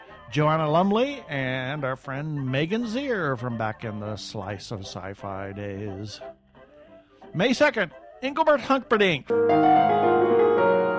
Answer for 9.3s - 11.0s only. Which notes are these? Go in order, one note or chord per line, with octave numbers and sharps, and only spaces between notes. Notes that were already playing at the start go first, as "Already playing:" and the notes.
Already playing: G#2 A#3
D#3 F5
F#5
G#2 F5
G#4
A#3 F4
F#4
A#3
G#4
F#3 A#4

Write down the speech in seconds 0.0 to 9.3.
Joanna Lumley, and our friend Megan Zier from back in the Slice of Sci Fi days. May 2nd, Engelbert Humperdinck.